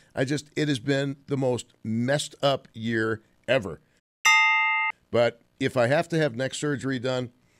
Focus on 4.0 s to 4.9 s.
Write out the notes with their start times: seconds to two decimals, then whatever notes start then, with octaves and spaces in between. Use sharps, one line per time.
4.25 A5 D#6 A#6 C7 E7 F7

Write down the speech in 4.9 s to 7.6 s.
But if I have to have neck surgery done,